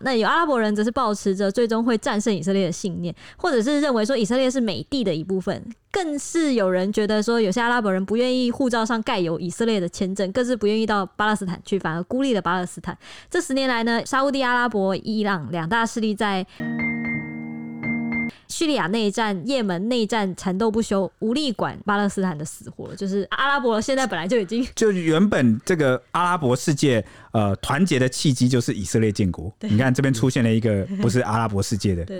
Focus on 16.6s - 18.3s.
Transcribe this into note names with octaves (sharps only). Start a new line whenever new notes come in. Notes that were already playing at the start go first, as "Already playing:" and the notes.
Already playing: D#3 A#3 A#6
C7
C7
D#3 A#3
D#3 A#3 C7
C7